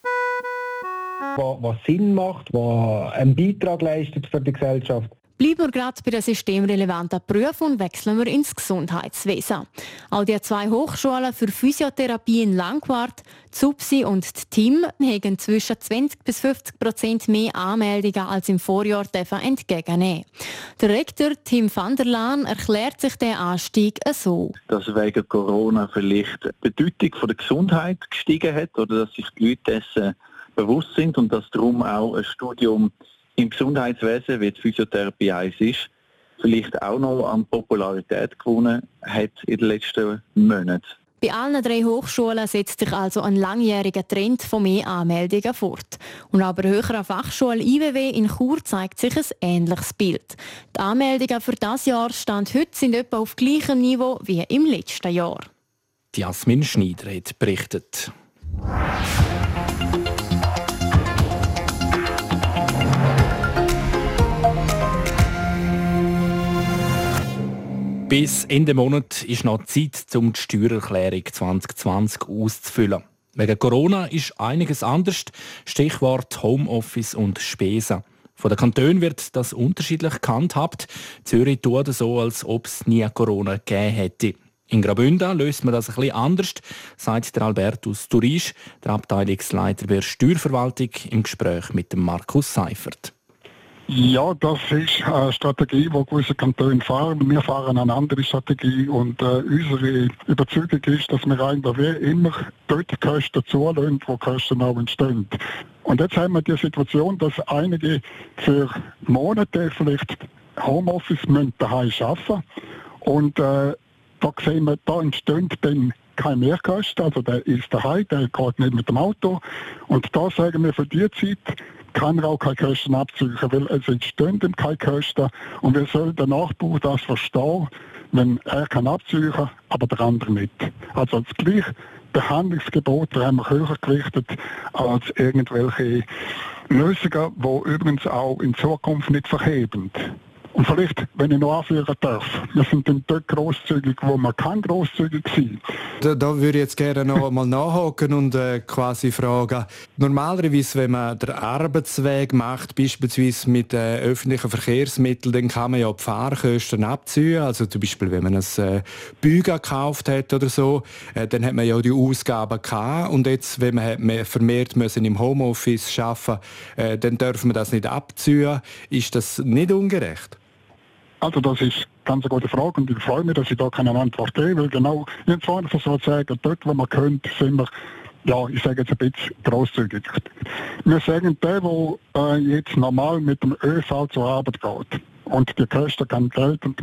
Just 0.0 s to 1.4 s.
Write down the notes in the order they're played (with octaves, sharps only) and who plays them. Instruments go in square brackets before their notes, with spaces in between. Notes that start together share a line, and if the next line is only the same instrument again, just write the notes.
[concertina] B4
B4
F#4
C#4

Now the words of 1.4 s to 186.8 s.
der Sinn macht, der einen Beitrag leistet für die Gesellschaft. Bleiben wir gerade bei den systemrelevanten Berufen und wechseln wir ins Gesundheitswesen. Auch die zwei Hochschulen für Physiotherapie in Langquart, ZUPSI und TIM, haben zwischen 20 bis 50 Prozent mehr Anmeldungen als im Vorjahr entgegennehmen. Der Rektor Tim van der Laan erklärt sich den Anstieg so. Dass wegen Corona vielleicht die Bedeutung der Gesundheit gestiegen hat oder dass sich die Leute dessen bewusst sind und dass darum auch ein Studium im Gesundheitswesen, wie die Physiotherapie eins ist, vielleicht auch noch an Popularität gewonnen hat in den letzten Monaten. Bei allen drei Hochschulen setzt sich also ein langjähriger Trend von mehr Anmeldungen fort. Und auch bei der Höheren Fachschule IWW in Chur zeigt sich ein ähnliches Bild. Die Anmeldungen für das Jahr stand heute sind etwa auf gleichem Niveau wie im letzten Jahr. Jasmin Schneider hat berichtet. Bis Ende Monat ist noch Zeit, um die Steuererklärung 2020 auszufüllen. Wegen Corona ist einiges anders. Stichwort Homeoffice und Spesen. Von den Kantonen wird das unterschiedlich gehandhabt. Zürich tut so, als ob es nie Corona gegeben hätte. In Graubünden löst man das bisschen anders, sagt der Albertus Turisch, der Abteilungsleiter der Steuerverwaltung, im Gespräch mit dem Markus Seifert. Ja, das ist eine Strategie, die gewisse Kantone fahren. Wir fahren eine andere Strategie und äh, unsere Überzeugung ist, dass wir eigentlich immer dort Kosten zulassen, wo Kosten auch entstehen. Und jetzt haben wir die Situation, dass einige für Monate vielleicht Homeoffice daheim arbeiten und äh, da sehen wir, da entstehen dann keine Mehrkosten, also der ist daheim, der geht nicht mit dem Auto und da sagen wir für die Zeit, kann auch keine Kosten abziehen, weil es entstehen ihm keine Kosten und wir sollen der Nachbar das verstehen, wenn er kann abziehen, aber der andere nicht. Also das gleiche Behandlungsgebot haben wir höher gerichtet als irgendwelche Lösungen, die übrigens auch in Zukunft nicht verheben. Und vielleicht, wenn ich noch anführen darf, wir sind dann dort grosszügig, wo man kann grosszügig sein. Da, da würde ich jetzt gerne noch mal nachhaken und äh, quasi fragen. Normalerweise, wenn man den Arbeitsweg macht, beispielsweise mit äh, öffentlichen Verkehrsmitteln, dann kann man ja die Fahrkosten abziehen. Also zum Beispiel, wenn man ein äh, Bügel gekauft hat oder so, äh, dann hat man ja die Ausgaben gehabt. Und jetzt, wenn man hat vermehrt müssen im Homeoffice arbeiten, äh, dann dürfen wir das nicht abziehen. Ist das nicht ungerecht? Also das ist eine ganz gute Frage und ich freue mich, dass ich da keine Antwort gebe, weil genau, habe vorhin versucht zu sagen, dort wo man könnte, sind wir, ja, ich sage jetzt ein bisschen grosszügig. Wir sagen, der, der äh, jetzt normal mit dem ÖV zur Arbeit geht und die Kosten kann geltend